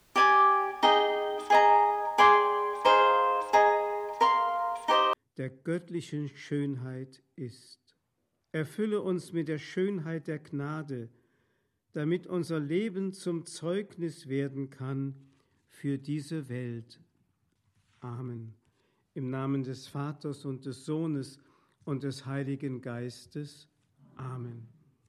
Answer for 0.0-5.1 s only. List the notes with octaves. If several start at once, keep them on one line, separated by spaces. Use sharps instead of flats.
G4 D5 G#5 D6
D#4 G#4 D#5 G5
G#4 D#5 A#5
G#4 D5 G5 C6
D#4 G#4 C5 F5
G#4 D#5 A#5
A#4 F5 C6
D#4 G4 C5 D#5